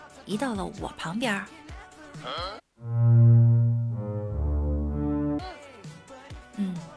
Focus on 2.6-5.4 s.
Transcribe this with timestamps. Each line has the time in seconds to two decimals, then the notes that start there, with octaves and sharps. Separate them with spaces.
2.78 A#2
3.91 G#2
4.32 D2
4.88 D3